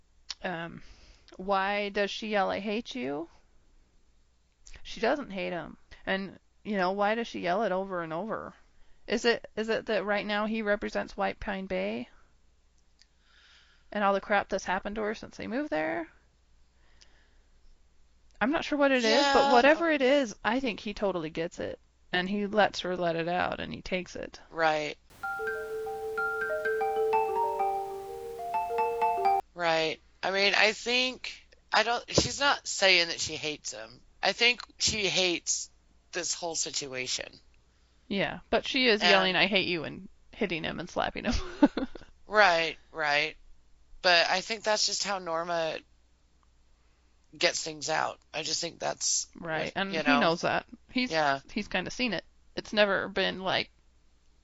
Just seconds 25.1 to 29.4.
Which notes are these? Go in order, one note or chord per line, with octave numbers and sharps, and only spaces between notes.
G5 F6
A4
G6
D#5
A4
G5
A4
G5 F6
A4
G6
D#5
A4 G6
G5
A4
G5 A5
G4
A#5
D5
G4 G5
G5
G4
A#4
A#4
F5
F5 A5
A#4
A5
A#4
F5 A5
G4
G5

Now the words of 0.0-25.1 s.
um why does she yell i hate you she doesn't hate him and you know why does she yell it over and over is it is it that right now he represents white pine bay and all the crap that's happened to her since they moved there i'm not sure what it is, but whatever it is i think he totally gets it and he lets her let it out and he takes it Right.